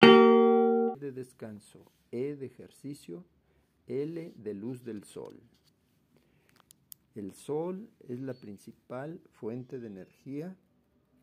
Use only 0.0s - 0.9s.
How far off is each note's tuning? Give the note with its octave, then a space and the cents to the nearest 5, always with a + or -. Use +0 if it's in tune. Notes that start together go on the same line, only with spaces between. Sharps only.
A#3 -15 G4 -40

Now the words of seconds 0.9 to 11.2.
de descanso, E de ejercicio, L de luz del sol. El sol es la principal fuente de energía